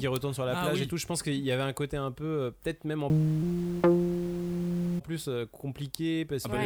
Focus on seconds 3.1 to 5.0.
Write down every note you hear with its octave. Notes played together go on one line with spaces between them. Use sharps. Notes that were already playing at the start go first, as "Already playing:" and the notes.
Already playing: D#3
F3
F3